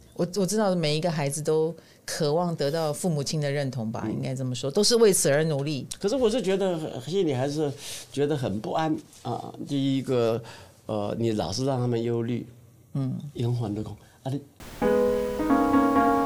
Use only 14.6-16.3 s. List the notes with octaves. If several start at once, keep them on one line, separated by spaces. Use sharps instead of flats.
G#3 B3
D#4
A#3 C#4
A#3 C#4
A#3 C#4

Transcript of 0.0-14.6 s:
我我知道每一个孩子都渴望得到父母亲的认同吧，应该这么说，都是为此而努力。可是我是觉得心里还是觉得很不安啊。第一个，呃，你老是让他们忧虑，嗯，永远都讲啊，你